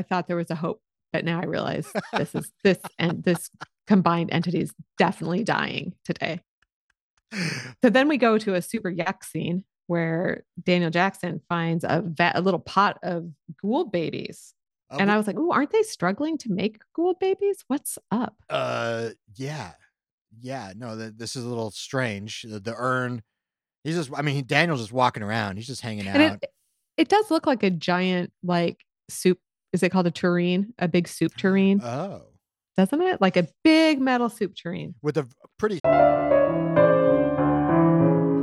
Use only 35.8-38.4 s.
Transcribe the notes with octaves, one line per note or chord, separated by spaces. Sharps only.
D2 E5
F5
D5 E5
D2
C#5 D#5
E3
C#3 C5 D5
D2
D2
E3
C#3